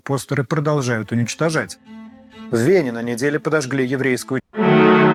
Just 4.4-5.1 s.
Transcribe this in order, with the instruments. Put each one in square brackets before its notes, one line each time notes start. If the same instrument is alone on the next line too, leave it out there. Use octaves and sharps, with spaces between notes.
[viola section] D#3 F#3 A3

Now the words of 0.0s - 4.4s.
постеры продолжают уничтожать. В Вене на неделе подожгли еврейскую